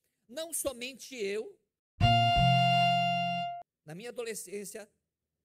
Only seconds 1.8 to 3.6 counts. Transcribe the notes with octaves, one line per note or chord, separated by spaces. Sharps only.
A#2 C4 F5
C3 F3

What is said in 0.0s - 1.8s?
Não somente eu,